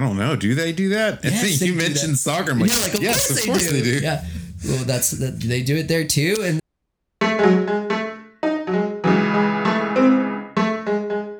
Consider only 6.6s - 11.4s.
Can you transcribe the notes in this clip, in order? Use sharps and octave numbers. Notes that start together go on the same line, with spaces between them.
A3
G#3
F#3
G#3
A3
D#4
F#3
G#3
C#2 C#3 E3 F#3
G#3
A3
C4
A3
G#3
G#3